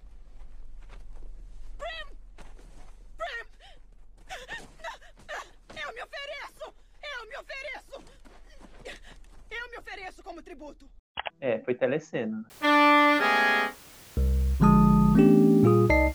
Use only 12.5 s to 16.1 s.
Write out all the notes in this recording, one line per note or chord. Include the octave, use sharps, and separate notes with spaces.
D4
G#3 A3 B3 C#4 G4 G#4
C2
G#1 D3 F3 G#3 A5 D#6
E3 A3 B3 C#4 D4 G4
A#2 G3 F4 G#4 D#6
C2 D#4 D5 D#5 A5 C7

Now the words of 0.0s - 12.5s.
Prim! Prim! Eu me ofereço! Eu me ofereço! Eu me ofereço como tributo! É, foi telecena.